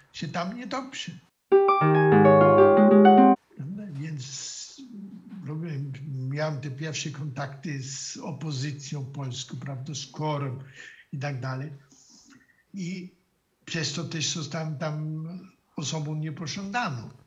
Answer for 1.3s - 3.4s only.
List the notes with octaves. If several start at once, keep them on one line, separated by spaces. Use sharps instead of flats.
G4
D6
D#3
G#5
G#2
C#5
F4
G4
G#3
G#3
F#5
C4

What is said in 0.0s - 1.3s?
że tam niedobrze.